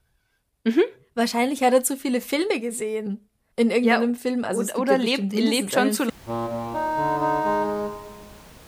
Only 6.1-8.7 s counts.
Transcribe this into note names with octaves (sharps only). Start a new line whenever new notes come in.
A#2
A#2
D#4
D3
D#4
G#3